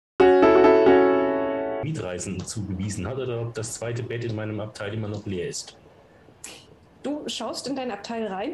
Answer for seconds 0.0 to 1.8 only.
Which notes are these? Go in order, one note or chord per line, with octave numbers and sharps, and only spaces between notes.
C#4 F#4
E4 A4
F#4
E4 A4
C#4 F#4